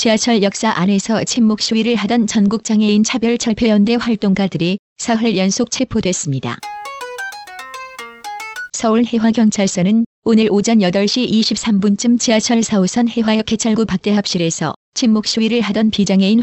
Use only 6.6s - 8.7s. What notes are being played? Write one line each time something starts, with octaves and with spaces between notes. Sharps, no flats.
G#4
C#5
B4
G5
G#5
F#4
C4
C5
A#3
G#4
A4
F#6